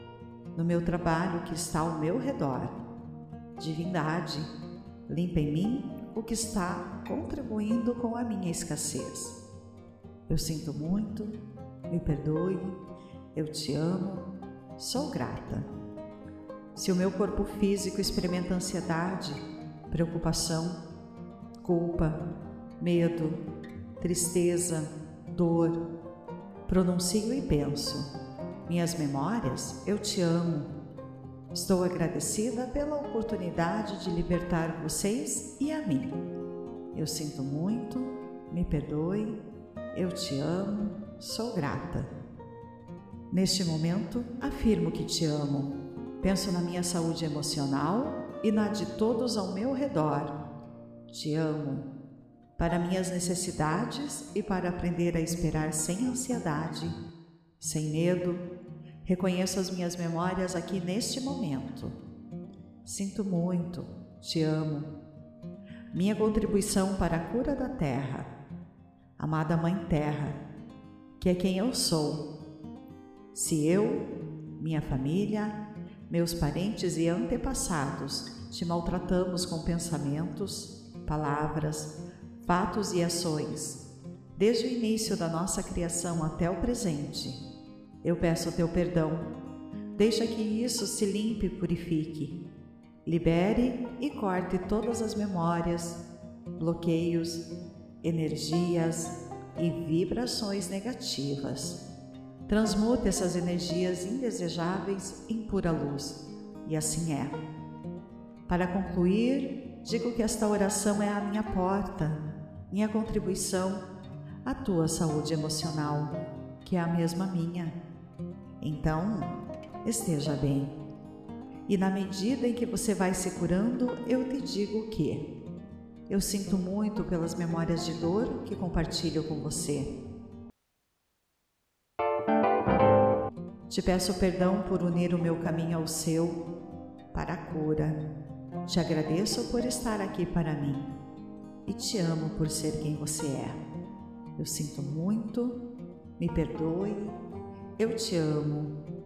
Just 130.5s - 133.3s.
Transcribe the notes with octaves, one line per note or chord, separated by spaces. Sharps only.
F4 A4 D5
A3 D4 G5
F4 G4 B4
C2 F3 B3 A#4 G5
G#2 C4 G4 A4 C5 D5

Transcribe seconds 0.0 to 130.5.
no meu trabalho que está ao meu redor. Divindade, limpa em mim o que está contribuindo com a minha escassez. Eu sinto muito, me perdoe, eu te amo, sou grata. Se o meu corpo físico experimenta ansiedade, preocupação, culpa, medo, tristeza, dor, pronuncio e penso: minhas memórias, eu te amo. Estou agradecida pela oportunidade de libertar vocês e a mim. Eu sinto muito, me perdoe, eu te amo, sou grata. Neste momento, afirmo que te amo. Penso na minha saúde emocional e na de todos ao meu redor. Te amo. Para minhas necessidades e para aprender a esperar sem ansiedade, sem medo, reconheço as minhas memórias aqui neste momento. Sinto muito, te amo. Minha contribuição para a cura da terra. Amada Mãe Terra, que é quem eu sou. Se eu, minha família, meus parentes e antepassados te maltratamos com pensamentos, palavras, fatos e ações, desde o início da nossa criação até o presente. Eu peço teu perdão. Deixa que isso se limpe e purifique. Libere e corte todas as memórias, bloqueios, energias e vibrações negativas. Transmute essas energias indesejáveis em pura luz. E assim é. Para concluir, digo que esta oração é a minha porta, minha contribuição à tua saúde emocional, que é a mesma minha. Então, esteja bem. E na medida em que você vai se curando, eu te digo que eu sinto muito pelas memórias de dor que compartilho com você.